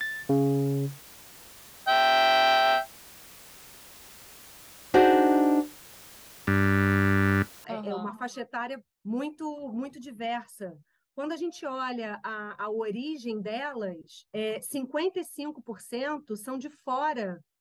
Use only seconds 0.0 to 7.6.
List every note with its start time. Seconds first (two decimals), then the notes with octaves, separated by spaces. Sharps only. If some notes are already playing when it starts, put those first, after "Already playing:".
0.01 A6
0.29 C#3
1.88 E5 G5
4.94 D4 D#4 F#4 G#4 C5 D5
6.47 G2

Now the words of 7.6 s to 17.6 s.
é, é uma faixa etária muito, muito diversa. Quando a gente olha a, a origem delas, é, 55% são de fora